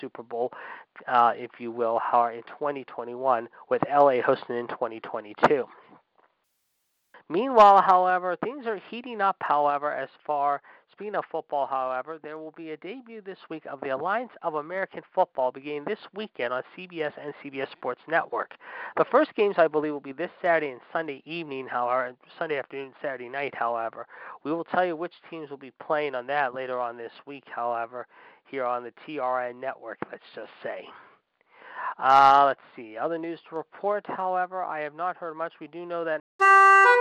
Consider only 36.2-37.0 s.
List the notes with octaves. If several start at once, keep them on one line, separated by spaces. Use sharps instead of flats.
G4
B4